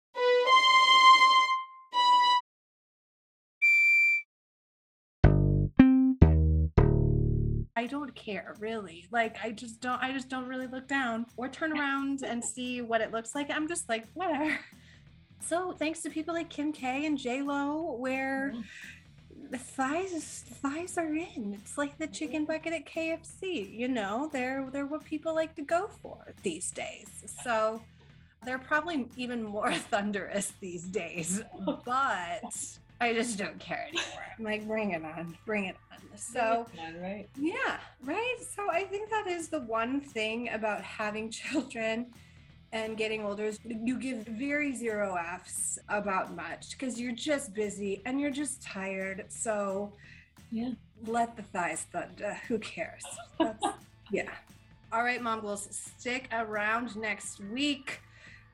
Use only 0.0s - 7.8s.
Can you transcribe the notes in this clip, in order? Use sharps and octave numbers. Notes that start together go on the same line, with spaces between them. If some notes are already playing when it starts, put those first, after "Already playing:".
B4
C6
B5
D7
G1
C4
D#2
D1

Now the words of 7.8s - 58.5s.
I don't care really. Like I just don't I just don't really look down or turn around and see what it looks like. I'm just like, whatever. So thanks to people like Kim K and J Lo, where mm-hmm the thighs thighs are in. It's like the chicken bucket at KFC. You know, they're they're what people like to go for these days. So they're probably even more thunderous these days. But I just don't care anymore. I'm like, bring it on, bring it on. So, on, right? Yeah, right. So I think that is the one thing about having children and getting older is you give very zero F's about much because you're just busy and you're just tired. So, yeah, let the thighs thunder. Who cares? yeah. All right, Mom Goals, stick around next week.